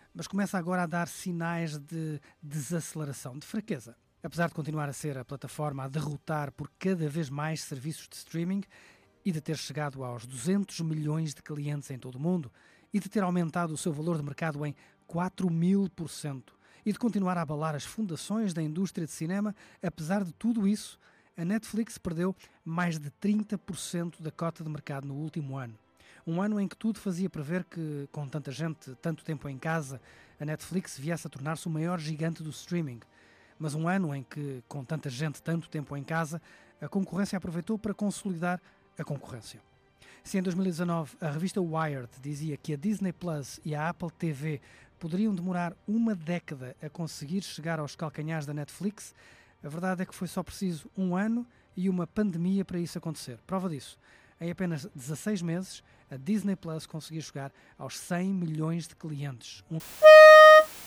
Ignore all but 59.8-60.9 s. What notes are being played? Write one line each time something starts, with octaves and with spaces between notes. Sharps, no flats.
D#5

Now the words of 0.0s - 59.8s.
mas começa agora a dar sinais de desaceleração, de fraqueza. Apesar de continuar a ser a plataforma a derrotar por cada vez mais serviços de streaming, e de ter chegado aos 200 milhões de clientes em todo o mundo e de ter aumentado o seu valor de mercado em 4 mil por cento e de continuar a abalar as fundações da indústria de cinema, apesar de tudo isso, a Netflix perdeu mais de 30% da cota de mercado no último ano. Um ano em que tudo fazia prever que, com tanta gente, tanto tempo em casa, a Netflix viesse a tornar-se o maior gigante do streaming. Mas um ano em que, com tanta gente, tanto tempo em casa, a concorrência aproveitou para consolidar a concorrência. Se em 2019 a revista Wired dizia que a Disney Plus e a Apple TV poderiam demorar uma década a conseguir chegar aos calcanhares da Netflix, a verdade é que foi só preciso um ano e uma pandemia para isso acontecer. Prova disso. Em apenas 16 meses, a Disney Plus conseguiu chegar aos 100 milhões de clientes, um